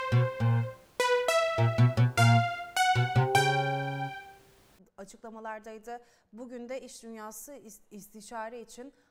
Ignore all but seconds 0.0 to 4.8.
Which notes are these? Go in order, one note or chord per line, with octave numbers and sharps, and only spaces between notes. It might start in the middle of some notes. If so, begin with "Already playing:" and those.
Already playing: C5
B2
A#2
B4
E5
A#2
B2
B2
A#2 F5
F#5
B2
C3
C#3 G5